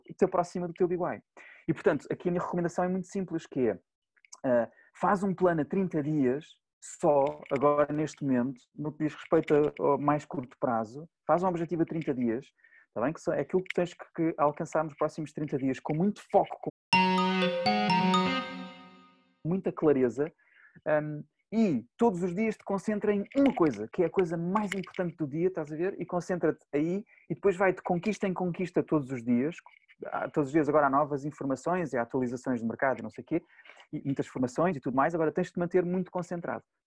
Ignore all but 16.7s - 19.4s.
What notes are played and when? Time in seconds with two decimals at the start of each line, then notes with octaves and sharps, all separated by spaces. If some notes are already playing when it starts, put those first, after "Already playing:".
16.93 F#3 A#5
17.18 D#6
17.42 C5
17.66 G#3 F#5
17.89 F3 A#5
18.01 F#3
18.14 D#6
18.26 C4